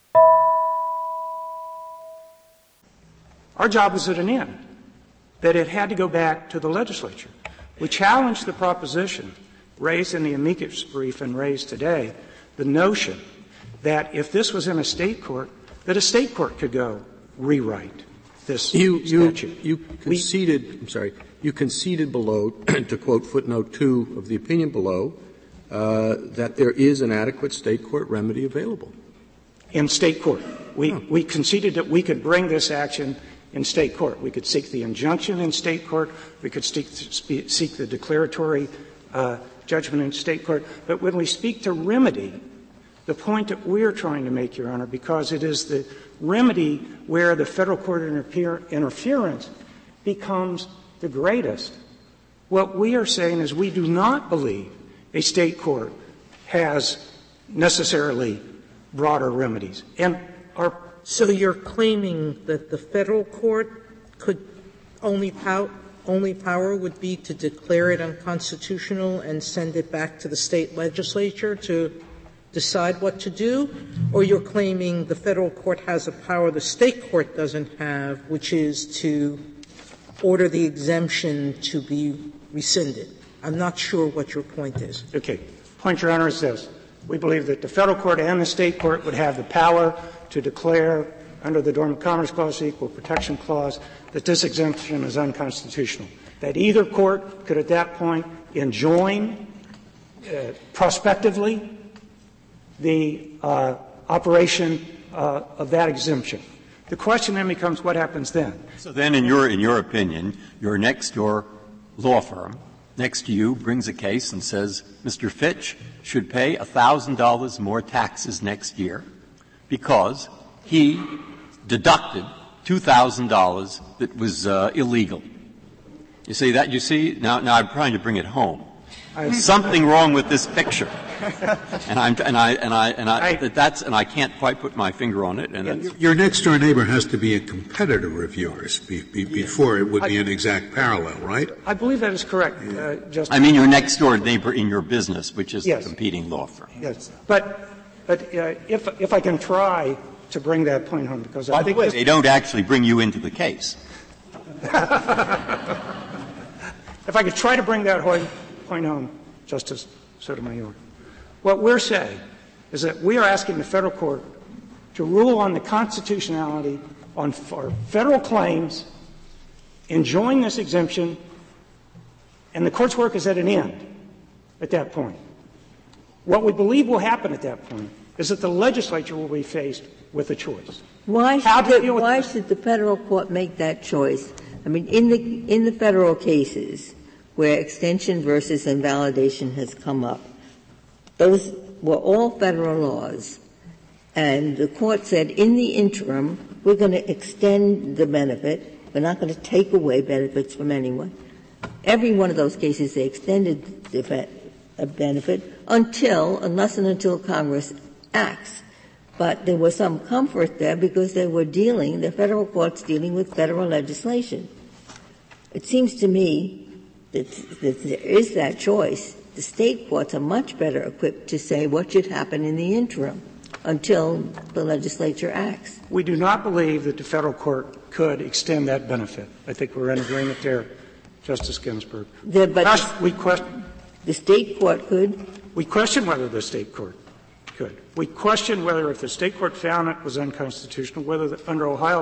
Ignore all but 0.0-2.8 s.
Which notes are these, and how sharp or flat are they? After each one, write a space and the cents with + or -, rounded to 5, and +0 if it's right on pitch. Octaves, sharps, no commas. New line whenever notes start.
E5 -30 B5 +0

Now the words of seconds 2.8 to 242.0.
our job was at an end, that it had to go back to the legislature. We challenged the proposition raised in the amicus brief and raised today, the notion that if this was in a state court, that a state court could go rewrite this you, statute. You, you conceded, we, I'm sorry, you conceded below, to quote footnote two of the opinion below, uh, that there is an adequate state court remedy available. In state court. We, we conceded that we could bring this action in state court. We could seek the injunction in state court. We could seek, seek the declaratory uh, judgment in state court. But when we speak to remedy, the point that we're trying to make, Your Honor, because it is the remedy where the federal court interfere, interference becomes the greatest. What we are saying is we do not believe a state court has necessarily broader remedies. And our So you're claiming that the federal court could only pow- only power would be to declare it unconstitutional and send it back to the state legislature to decide what to do? Or you're claiming the federal court has a power the state court doesn't have, which is to order the exemption to be rescinded? I'm not sure what your point is. Okay. Point, Your Honor, is this. We believe that the federal court and the state court would have the power to declare under the Dormant Commerce Clause, Equal Protection Clause, that this exemption is unconstitutional. That either court could at that point enjoin uh, prospectively the uh, operation uh, of that exemption. The question then becomes what happens then. So then, in your in your opinion, your next door law firm next to you brings a case and says Mr. Fitch should pay thousand dollars more taxes next year because he deducted two thousand dollars that was uh, illegal. You see that? You see now. Now I'm trying to bring it home. There's something wrong with this picture, and I'm and I and I and I, I that's and I can't quite put my finger on it. And your next door neighbor has to be a competitor of yours be, be, before it would be an exact parallel, right? I believe that is correct, uh, Justice. I mean your next door neighbor in your business, which is yes. the competing law firm. Yes, but but uh, if if I can try to bring that point home, because By I think the way, they don't actually bring you into the case. if I could try to bring that point home, Justice Sotomayor. What we're saying is that we are asking the federal court to rule on the constitutionality on for federal claims, enjoin this exemption, and the court's work is at an end at that point. What we believe will happen at that point is that the legislature will be faced with a choice. Why should, the, why should the federal court make that choice? I mean, in the in the federal cases, where extension versus invalidation has come up. Those were all federal laws. And the court said in the interim, we're going to extend the benefit. We're not going to take away benefits from anyone. Every one of those cases, they extended the benefit until, unless and until Congress acts. But there was some comfort there because they were dealing, the federal courts dealing with federal legislation. It seems to me that, that there is that choice, the state courts are much better equipped to say what should happen in the interim until the legislature acts. We do not believe that the federal court could extend that benefit. I think we're in agreement there, Justice Ginsburg. The, but Gosh, we question the state court could. We question whether the state court could. We question whether, if the state court found it was unconstitutional, whether the, under Ohio